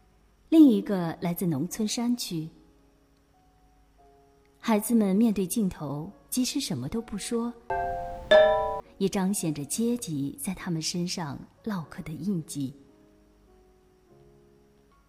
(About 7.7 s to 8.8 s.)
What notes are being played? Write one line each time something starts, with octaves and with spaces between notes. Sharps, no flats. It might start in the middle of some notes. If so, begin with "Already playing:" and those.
Already playing: G4 C5 F5 A5
A4 D5 D#5 G5 B5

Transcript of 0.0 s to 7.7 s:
另一个来自农村山区。孩子们面对镜头，即使什么都不说。